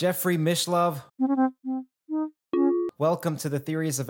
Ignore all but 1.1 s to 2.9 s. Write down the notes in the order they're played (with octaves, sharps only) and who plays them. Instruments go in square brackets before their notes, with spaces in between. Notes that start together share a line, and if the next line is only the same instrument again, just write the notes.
[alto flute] C4
C#4
C4
C4
D#4
[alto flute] C#4 [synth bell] F4